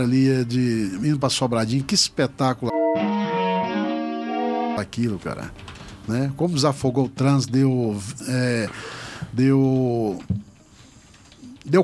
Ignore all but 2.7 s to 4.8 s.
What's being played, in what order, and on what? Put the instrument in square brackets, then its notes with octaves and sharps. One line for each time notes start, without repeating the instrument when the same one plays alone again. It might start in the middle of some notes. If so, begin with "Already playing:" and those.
Already playing: [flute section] D#4 A#4 E5 A#5
[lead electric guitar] F#3
[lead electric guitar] G#3 [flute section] A#4 E5 A#5
[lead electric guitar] E3
F#3
[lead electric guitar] A#3 [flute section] D#4 F#4 C#5
[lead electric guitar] G#3
A#3
[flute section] D#4 G#4 B4 F#5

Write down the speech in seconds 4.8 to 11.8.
aquilo, cara. Né? Como desafogou o trânsito, deu. é, deu deu